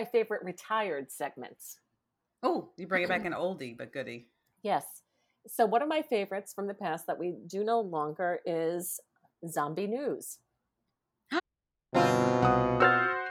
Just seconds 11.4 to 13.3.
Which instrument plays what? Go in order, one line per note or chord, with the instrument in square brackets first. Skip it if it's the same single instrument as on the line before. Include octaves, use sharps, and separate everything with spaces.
[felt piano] G1 [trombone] B2 [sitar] C4 F4
[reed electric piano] C2 [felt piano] F#5 D#6
[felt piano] F#4 C5 F#5 [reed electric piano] E6 F6 A6